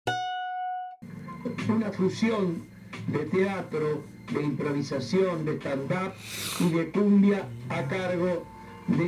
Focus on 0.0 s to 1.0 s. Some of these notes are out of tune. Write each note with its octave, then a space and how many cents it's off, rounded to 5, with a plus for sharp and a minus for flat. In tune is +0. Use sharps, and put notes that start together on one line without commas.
F#5 -15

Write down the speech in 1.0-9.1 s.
una fusión de teatro, de improvisación, de stand-up y de cumbia a cargo de